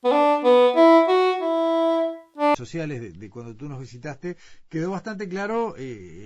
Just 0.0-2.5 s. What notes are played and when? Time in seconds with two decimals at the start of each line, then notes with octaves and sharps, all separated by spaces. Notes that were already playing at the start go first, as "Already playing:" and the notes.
0.04 B3
0.11 D4
0.44 B3
0.76 E4
1.08 F#4
1.41 E4
2.38 D4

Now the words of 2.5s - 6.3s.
sociales de, cuando tú nos visitaste, quedó bastante claro eh,